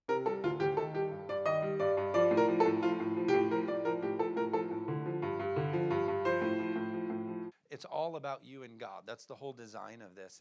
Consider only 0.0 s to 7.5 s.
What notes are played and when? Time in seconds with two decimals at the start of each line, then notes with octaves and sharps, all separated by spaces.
0.08 C3 A#4
0.26 G3 A4
0.44 D2 F4
0.60 D2 G4
0.77 D#3 A4
0.94 G3 G4
1.11 G2
1.29 G2 D5
1.46 D#3 D#5
1.62 G3
1.80 G2 D5
1.97 G2
2.14 F3 D5
2.31 A2
2.37 A#4
2.48 F3
2.60 A4
2.66 A2
2.83 F3 F4
3.00 A2
3.17 F3
3.28 G4
3.34 A2
3.51 F3 A#4
3.68 A2 D5
3.85 F3 A#4
4.02 A2 G4
4.19 F3 A4
4.36 A2 A#4
4.53 F3 A4
4.71 A2
4.88 D3
5.06 F3
5.22 G2
5.39 G2
5.56 D3
5.73 F3
5.90 G2
6.08 G2
6.25 F3 C5
6.42 A2
6.59 F3
6.76 A2
6.94 F3
7.10 A2
7.28 F3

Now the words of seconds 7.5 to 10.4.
It's all about you and God. That's the whole design of this.